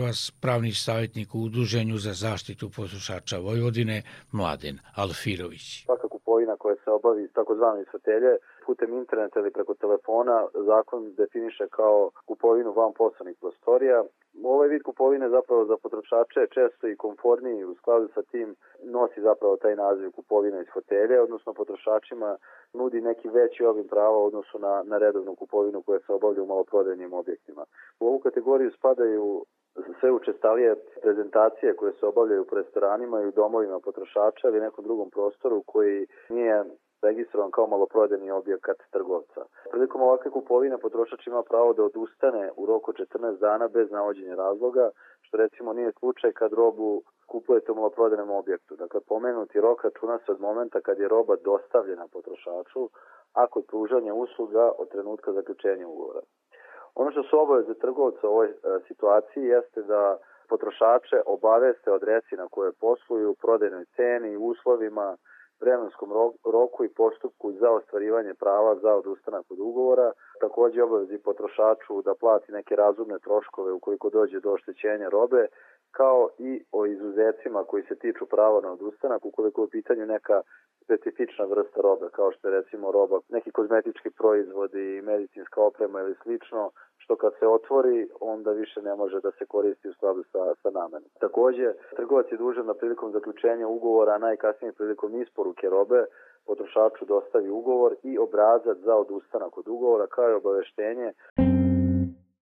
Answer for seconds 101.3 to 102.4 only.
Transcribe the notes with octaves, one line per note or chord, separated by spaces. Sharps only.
F#2 C4